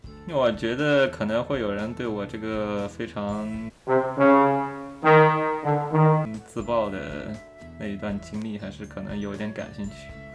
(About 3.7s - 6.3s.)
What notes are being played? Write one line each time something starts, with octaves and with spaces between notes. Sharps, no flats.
C3
C#3
D#3
D3
D#3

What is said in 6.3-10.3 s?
自爆的那一段经历，还是可能有点感兴趣。